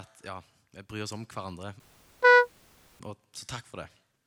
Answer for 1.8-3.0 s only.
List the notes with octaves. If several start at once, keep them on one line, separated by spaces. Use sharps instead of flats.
B4